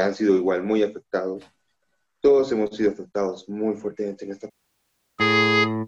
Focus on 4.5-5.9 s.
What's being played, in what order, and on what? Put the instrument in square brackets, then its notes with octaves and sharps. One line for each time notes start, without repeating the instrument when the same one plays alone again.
[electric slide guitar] A2 [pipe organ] G#4